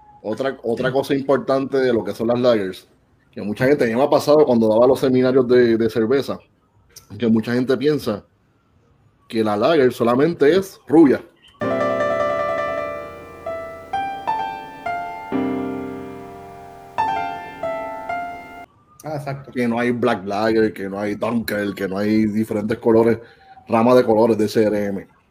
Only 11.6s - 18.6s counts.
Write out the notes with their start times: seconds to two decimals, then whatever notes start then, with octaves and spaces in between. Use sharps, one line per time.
11.61 A#2 G3 C4 D5
11.70 E5
11.80 D5
11.90 E5
12.00 D5
12.10 E5
12.20 D5
12.30 E5
12.39 D5
12.49 E5
12.58 D5
12.68 E5
12.77 D5
13.46 E5
13.93 G5
14.27 A5
14.39 G5
14.86 F5
15.32 F2 C3 G3 A#3 D4
16.98 A5
17.08 G5
17.16 F5
17.63 E5
18.09 F5